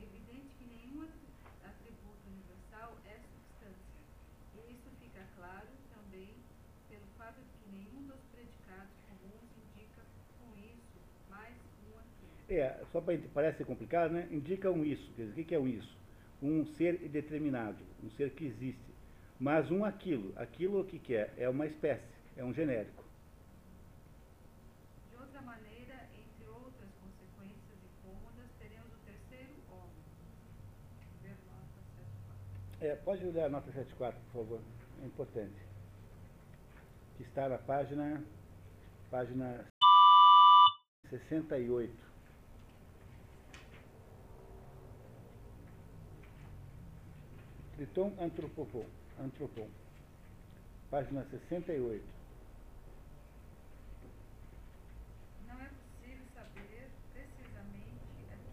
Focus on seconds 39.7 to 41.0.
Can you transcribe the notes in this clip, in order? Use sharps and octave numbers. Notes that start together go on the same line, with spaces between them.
B5 D6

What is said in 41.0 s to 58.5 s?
68. Triton Antropopon. Antropon. Página 68. Não é possível saber precisamente a